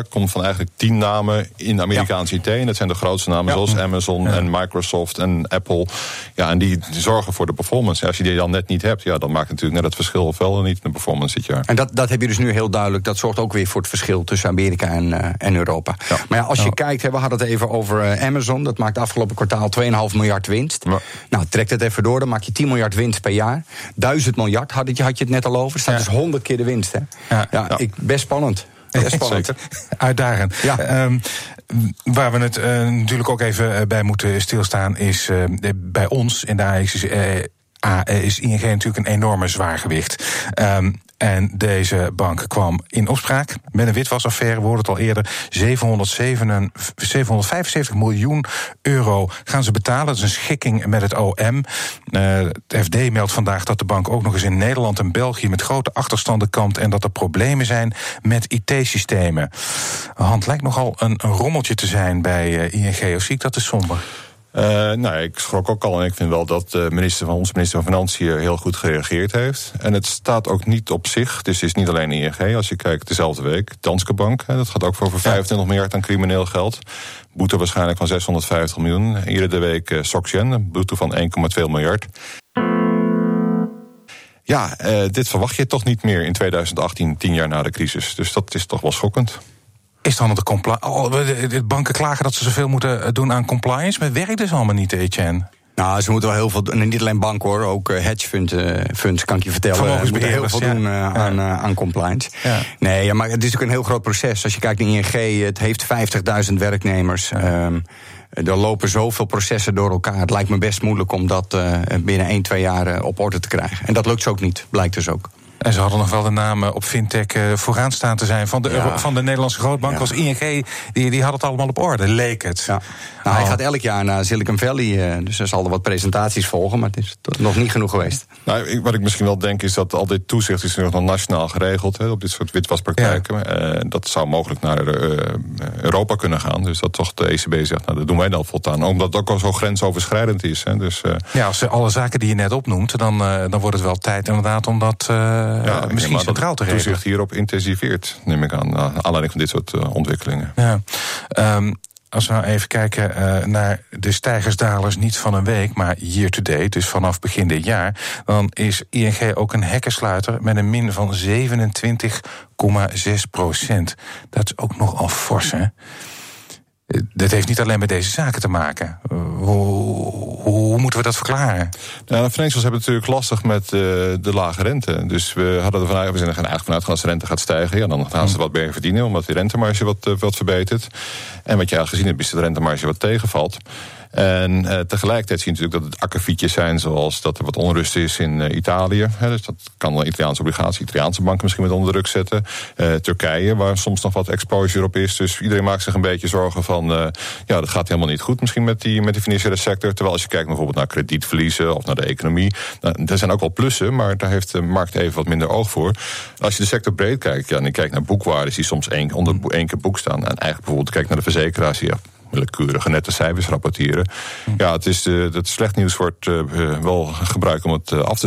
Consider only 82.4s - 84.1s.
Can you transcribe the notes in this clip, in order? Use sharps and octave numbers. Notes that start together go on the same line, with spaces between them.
F3 A3 B3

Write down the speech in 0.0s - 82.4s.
komt van eigenlijk tien namen in Amerikaanse IT. En dat zijn de grootste namen zoals Amazon en Microsoft en Apple. Ja, en die zorgen voor de performance. Als je die dan net niet hebt, ja, dan maakt natuurlijk net het verschil of wel niet de performance dit jaar. En dat, dat heb je dus nu heel duidelijk. Dat zorgt ook weer voor het verschil tussen Amerika en, uh, en Europa. Ja. Maar ja, als je ja. kijkt, we hadden het even over uh, Amazon. Dat maakt afgelopen kwartaal 2,5 miljard winst. Nou, trek het even door, dan maak je 10 miljard winst per jaar. 1000 miljard had je, had je het net al over. Dat staat dus 100 keer de winst. Hè? Ja, ik, best spannend. Spannend. Uitdagend. Ja. Ehm, waar we het eh, natuurlijk ook even eh, bij moeten stilstaan is eh, bij ons in de AX A- eh, is ING natuurlijk een enorme zwaargewicht. Ehm, en deze bank kwam in opspraak met een witwasaffaire. We hoorden het al eerder. 707 775 miljoen euro gaan ze betalen. Dat is een schikking met het OM. Eh, het FD meldt vandaag dat de bank ook nog eens in Nederland en België met grote achterstanden kampt. En dat er problemen zijn met IT-systemen. Hand lijkt nogal een, rommeltje te zijn bij eh, ING. Of zie ik dat te somber? Eh, nou, ik schrok ook al en ik vind wel dat de minister van onze minister van Financiën heel goed gereageerd heeft. En het staat ook niet op zich. Dus het is niet alleen ING. Als je kijkt dezelfde week, Danske Bank, dat gaat ook voor over 25 miljard aan crimineel geld. Boete waarschijnlijk van 650 miljoen. Iedere week uh, Soxian, een boete van 1,2 miljard.